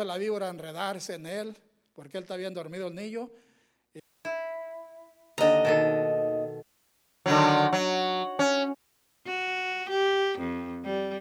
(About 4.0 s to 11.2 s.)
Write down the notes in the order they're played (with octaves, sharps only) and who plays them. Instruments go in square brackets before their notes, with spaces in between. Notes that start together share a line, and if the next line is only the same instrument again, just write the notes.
[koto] E4
[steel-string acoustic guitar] D#2 D#5 [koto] D3 A#5
[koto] B2 D#3 A4
[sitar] D3 D#3 F#3
F#3
C#4
[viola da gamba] F#4
G4
F2
G3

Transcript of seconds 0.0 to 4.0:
la víbora a enredarse en él, porque él está bien dormido el niño, y